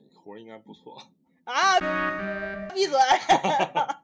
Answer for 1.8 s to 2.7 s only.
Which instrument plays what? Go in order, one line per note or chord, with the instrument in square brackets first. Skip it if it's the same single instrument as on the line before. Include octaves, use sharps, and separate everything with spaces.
[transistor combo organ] F#3 C#4 D#4 [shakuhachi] D#5
[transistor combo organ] G3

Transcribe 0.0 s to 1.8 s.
活应该不错。啊！